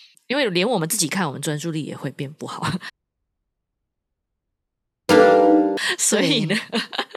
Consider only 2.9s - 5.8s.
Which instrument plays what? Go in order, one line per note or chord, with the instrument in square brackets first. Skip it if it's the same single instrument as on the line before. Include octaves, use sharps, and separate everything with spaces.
[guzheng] G3 A#3 D4 [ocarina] D#4 [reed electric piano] B4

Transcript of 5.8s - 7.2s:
所以呢。